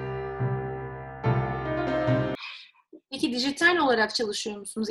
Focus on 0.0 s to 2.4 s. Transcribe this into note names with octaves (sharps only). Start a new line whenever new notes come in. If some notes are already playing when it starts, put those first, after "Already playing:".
Already playing: C2 C3 G3 G4 A#4
C2 C3 G3
C2 C3 G3 F4 A4
D#4
F4
C4 D#4
C2 C3 G3 C4 D#4